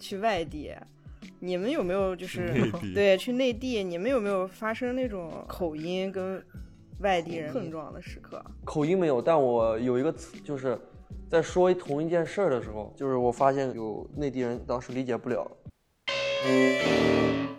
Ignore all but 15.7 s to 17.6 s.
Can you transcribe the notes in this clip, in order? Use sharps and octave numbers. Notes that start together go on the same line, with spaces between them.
C#5 C6
C3 D5 E5
D#2 C#4 A4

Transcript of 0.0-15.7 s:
去外地，你们有没有就是 对去内地？你们有没有发生那种口音跟外地人碰撞的时刻？口音没有，但我有一个词，就是在说同一件事儿的时候，就是我发现有内地人当时理解不了